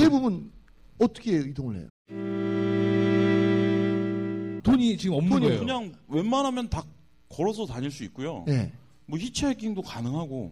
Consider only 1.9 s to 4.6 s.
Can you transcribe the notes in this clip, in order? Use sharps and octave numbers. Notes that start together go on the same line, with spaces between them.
A2 G3 E4